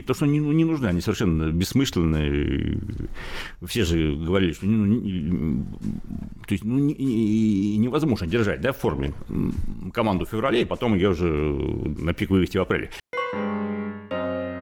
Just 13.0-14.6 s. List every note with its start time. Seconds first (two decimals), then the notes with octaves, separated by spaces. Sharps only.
13.13 B4 C5 C#6 C7
13.33 G2 G#3
14.11 F#2 C4 C5 D#5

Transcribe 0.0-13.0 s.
потому что они ну, не нужны, они совершенно бессмысленные. Все же говорили, что ну, не, то есть, ну, не, невозможно держать да, в форме команду в феврале, и потом ее уже на пик вывести в апреле.